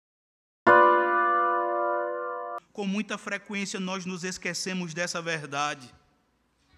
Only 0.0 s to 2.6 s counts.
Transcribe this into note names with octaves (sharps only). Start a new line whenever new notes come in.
F4 B4 D5